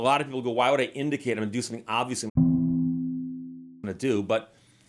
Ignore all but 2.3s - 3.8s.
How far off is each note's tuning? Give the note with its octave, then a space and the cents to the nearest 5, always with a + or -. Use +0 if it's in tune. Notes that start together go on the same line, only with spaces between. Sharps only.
E3 +0 C4 -30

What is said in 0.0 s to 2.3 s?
lot of people go, why would I indicate I'm going to do something obvious I'm